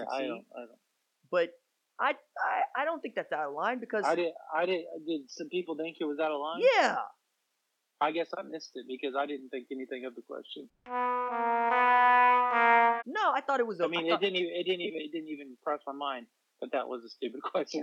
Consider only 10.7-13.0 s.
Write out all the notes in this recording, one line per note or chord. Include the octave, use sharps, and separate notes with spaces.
B3
A#3
B3
A#3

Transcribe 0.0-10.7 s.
succeed, I don't, I don't. but I, I I don't think that's out of line because I did. I did. Did some people think it was out of line? yeah, I guess I missed it because I didn't think anything of the question.